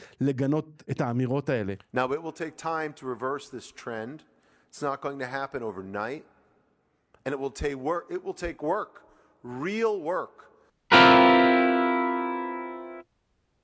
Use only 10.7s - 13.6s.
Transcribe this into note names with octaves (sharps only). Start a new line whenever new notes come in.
C4 E4 F4 G4 A#4 B4